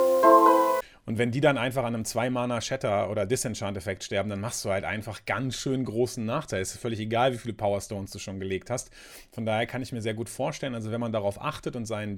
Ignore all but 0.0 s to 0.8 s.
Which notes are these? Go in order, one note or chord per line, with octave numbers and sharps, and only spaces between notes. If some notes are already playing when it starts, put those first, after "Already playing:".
Already playing: C4 F4
A3 E4 C5 C6
B4 B5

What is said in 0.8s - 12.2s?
Und wenn die dann einfach an einem 2-Mana-Shatter oder Disenchant-Effekt sterben, dann machst du halt einfach ganz schön großen Nachteil. Es ist völlig egal, wie viele Power Stones du schon gelegt hast. Von daher kann ich mir sehr gut vorstellen, also wenn man darauf achtet und seinen